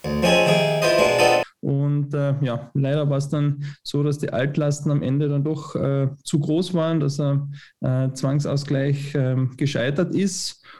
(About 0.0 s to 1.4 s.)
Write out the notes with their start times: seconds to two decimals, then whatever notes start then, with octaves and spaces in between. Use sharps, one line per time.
0.05 D2
0.23 F3 C4 C#4 D#4 G#4
0.45 C3 D#3 A#3 G#4
0.82 E4 F4 B4 C5 D#5
0.98 B2 G#3 A#3 D4
1.18 B3 C4 D4 D#4 F4 A4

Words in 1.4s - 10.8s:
Und äh, ja, leider war es dann so, dass die Altlasten am Ende dann doch äh, zu groß waren, dass ein äh, Zwangsausgleich ähm, gescheitert ist.